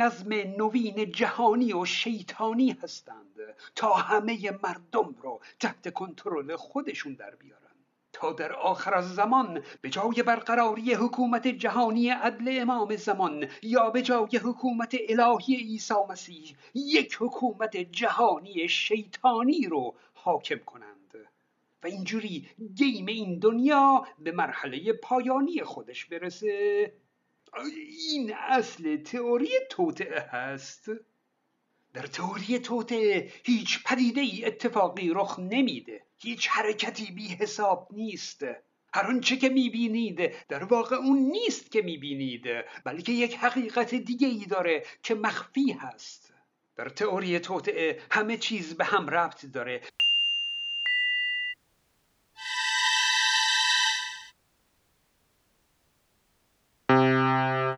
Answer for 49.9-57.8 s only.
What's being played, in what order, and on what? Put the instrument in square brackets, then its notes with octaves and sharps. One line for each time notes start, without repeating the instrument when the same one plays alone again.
[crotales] F7
B6
[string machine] A5 B5 G6 A#6 B6
[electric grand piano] C3